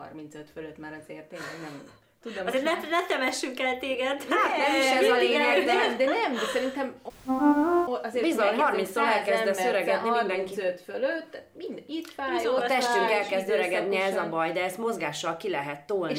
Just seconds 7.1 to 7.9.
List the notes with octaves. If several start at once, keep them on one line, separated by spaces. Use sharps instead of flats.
C4
D4
D4
F4